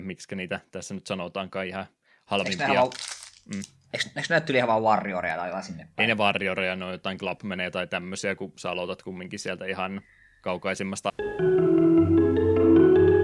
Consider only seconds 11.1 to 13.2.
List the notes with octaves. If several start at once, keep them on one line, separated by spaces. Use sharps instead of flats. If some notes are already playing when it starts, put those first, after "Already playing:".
G#1 G#4
E3 F#4
E3 E4
E3 E4
F#2 E4
C4 G#4
F#2 A4
C4 E4
E3 F#4
F#2 G#4
G#4